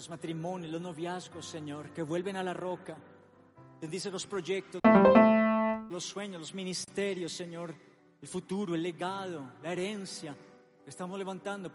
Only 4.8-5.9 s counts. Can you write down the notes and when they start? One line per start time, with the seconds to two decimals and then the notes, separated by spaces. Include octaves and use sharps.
4.84 A3
4.95 G3
5.05 C5
5.15 A3